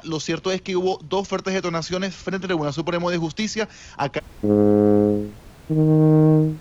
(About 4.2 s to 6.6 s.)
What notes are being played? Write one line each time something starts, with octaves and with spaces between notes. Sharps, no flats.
G#2
D#3